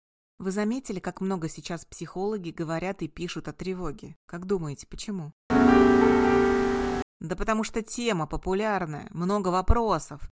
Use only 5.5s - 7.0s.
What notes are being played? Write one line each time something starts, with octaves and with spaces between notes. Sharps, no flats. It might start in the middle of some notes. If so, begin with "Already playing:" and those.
Already playing: E2 C#3 F#3 A3 F#4
G4
A4
G4